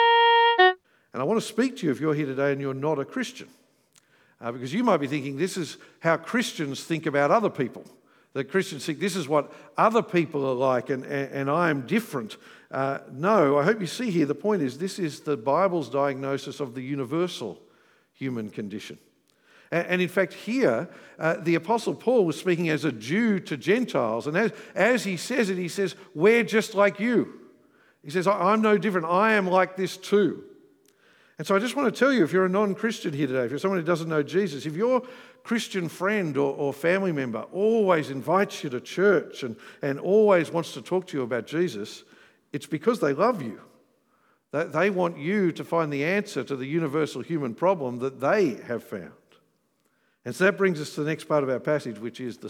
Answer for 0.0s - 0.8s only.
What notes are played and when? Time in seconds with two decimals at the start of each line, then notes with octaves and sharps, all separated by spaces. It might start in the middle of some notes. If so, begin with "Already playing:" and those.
Already playing: A#4
0.59 F#4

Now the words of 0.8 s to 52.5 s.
and I want to speak to you if you're here today and you're not a Christian. Uh, because you might be thinking this is how Christians think about other people that Christians think this is what other people are like and, and, and I am different. Uh, no, I hope you see here the point is this is the Bible's diagnosis of the universal human condition. And, in fact, here, uh, the Apostle Paul was speaking as a Jew to Gentiles. And as, as he says it, he says, We're just like you. He says, I'm no different. I am like this too. And so I just want to tell you if you're a non Christian here today, if you're someone who doesn't know Jesus, if your Christian friend or, or, family member always invites you to church and, and always wants to talk to you about Jesus, it's because they love you. They, they want you to find the answer to the universal human problem that they have found. And so that brings us to the next part of our passage, which is the